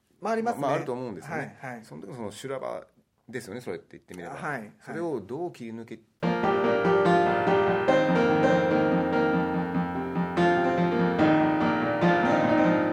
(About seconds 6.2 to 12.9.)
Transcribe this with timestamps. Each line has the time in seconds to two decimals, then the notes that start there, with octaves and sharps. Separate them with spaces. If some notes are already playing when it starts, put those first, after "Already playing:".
6.23 F3 A#3 A#4
6.43 A#1 G3 G4
6.64 A#2 A#3 A#4
6.84 F3 G3 G4
7.05 F3 F4
7.26 A#1
7.47 A#1 G3 G4
7.67 A#1
7.88 D#3 C4 C5
8.08 F2
8.15 A#3 A#4
8.29 D#3
8.43 C4 C5
8.50 F2
8.70 D#3 A#3 A#4
8.91 F2
9.12 D#3 A#3 A#4
9.33 F2
9.54 F2
9.74 F2
9.95 C3
10.15 F2
10.36 F2 F3 F4
10.57 C3
10.64 C4
10.78 F3
10.92 A#3
10.99 F2
11.19 A#1 D#3 D#4
11.40 A#1
11.60 A#1 A#3 A#4
11.82 A#2
12.01 A#1 F3 F4
12.23 A#2 C4
12.29 D#3 D#4
12.44 A#2
12.49 D#4
12.57 C4
12.64 F3